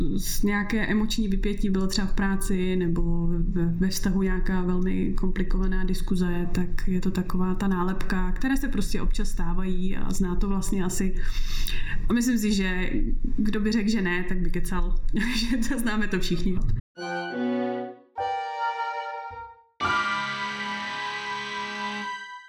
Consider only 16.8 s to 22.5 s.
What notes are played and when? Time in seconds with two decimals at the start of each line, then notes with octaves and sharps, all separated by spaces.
16.97 F3 G5 F#6
17.30 B2 B3 C#4 F#4
18.18 A#4 B4 D5 G5
19.81 G#3 D5 B5 D6 F6 G6 B6